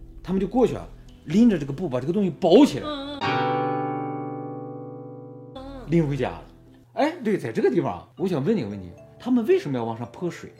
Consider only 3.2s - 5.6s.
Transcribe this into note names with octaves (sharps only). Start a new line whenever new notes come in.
B2 D3 C#4 G4 A#5